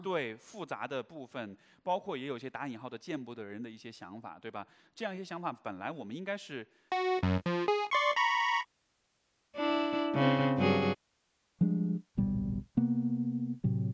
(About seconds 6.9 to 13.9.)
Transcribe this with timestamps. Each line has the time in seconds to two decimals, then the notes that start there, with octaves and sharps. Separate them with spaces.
6.92 F#4
7.23 F#2
7.46 F3
7.68 G#4
7.91 D5 C6 C#6
8.16 A#5 B5 C#6
9.57 D4 E4
10.15 C#3 C4
10.57 G2 F#3 G#4
11.61 F3 G3 G#3 D4
12.17 D1 A#1 B2 G3
12.77 C3 A#3 B3
13.64 A2 C3 F#3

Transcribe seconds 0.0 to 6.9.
对复杂的部分，包括也有一些打引号的见不得人的一些想法，对吧？这样一些想法，本来我们应该是